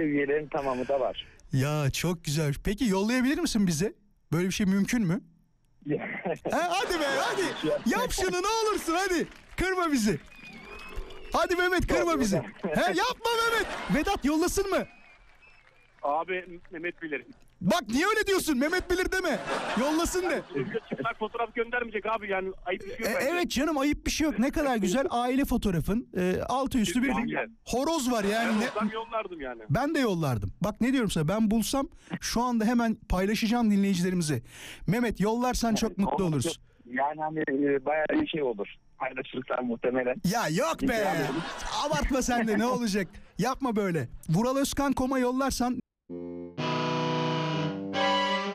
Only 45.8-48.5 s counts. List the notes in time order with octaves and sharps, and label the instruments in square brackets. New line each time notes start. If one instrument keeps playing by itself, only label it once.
[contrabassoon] F2
[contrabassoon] B2 [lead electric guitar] D#3 B4
[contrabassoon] G2
[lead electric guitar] G3 G4 [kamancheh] C#5 B5